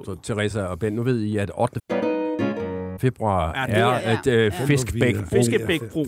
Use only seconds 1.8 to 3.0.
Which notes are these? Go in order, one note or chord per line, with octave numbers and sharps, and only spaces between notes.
G3 B3 D#4 B4 C#5 F5
D#4 B4
C#3 G#3 C#4 F4
F#2 A#4